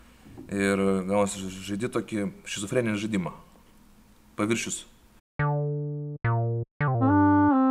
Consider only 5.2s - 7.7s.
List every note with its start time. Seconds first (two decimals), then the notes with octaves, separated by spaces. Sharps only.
5.39 D3
6.24 A#2
6.81 D3
6.88 C3
6.95 A#2
7.01 A2 C4
7.10 G2 D4
7.53 C4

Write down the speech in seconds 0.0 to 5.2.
Ir gaunasi žaidži tokį šizofreninį žaidimą. Paviršius